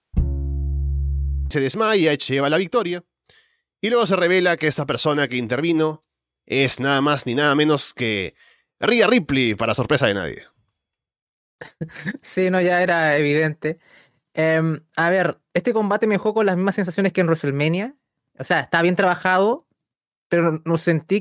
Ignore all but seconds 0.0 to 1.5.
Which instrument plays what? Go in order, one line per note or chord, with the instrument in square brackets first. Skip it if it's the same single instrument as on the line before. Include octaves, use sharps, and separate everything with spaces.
[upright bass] C#2 C#3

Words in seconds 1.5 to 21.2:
se desmaya, Edge lleva la victoria. Y luego se revela que esta persona que intervino es nada más ni nada menos que Rhea Ripley, para sorpresa de nadie. Sí, no, ya era evidente. Eh, a ver, este combate me dejó con las mismas sensaciones que en WrestleMania. O sea, está bien trabajado, pero no sentí